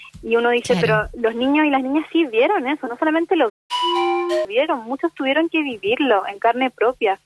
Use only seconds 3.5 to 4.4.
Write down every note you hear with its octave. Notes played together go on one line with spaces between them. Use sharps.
B5
F4
G5
D#5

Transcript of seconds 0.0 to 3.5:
Y uno dice, pero los niños y las niñas sí vieron eso, no solamente lo